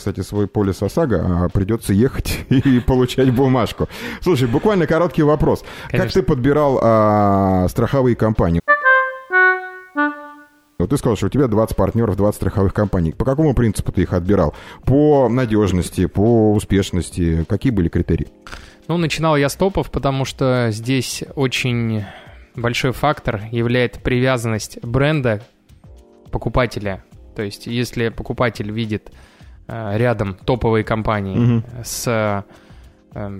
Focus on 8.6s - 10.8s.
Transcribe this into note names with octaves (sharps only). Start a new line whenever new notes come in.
D5
C5
F#4
D4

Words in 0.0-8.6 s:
кстати, свой полис ОСАГО, а придется ехать и получать бумажку. Слушай, буквально короткий вопрос. Как Конечно. ты подбирал а, страховые компании?